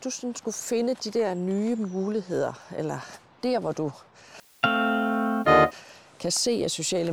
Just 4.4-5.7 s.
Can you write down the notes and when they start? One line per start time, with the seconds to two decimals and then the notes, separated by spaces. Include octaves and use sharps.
4.64 A3 C4 F5
5.46 D#2 D3 F4 D#5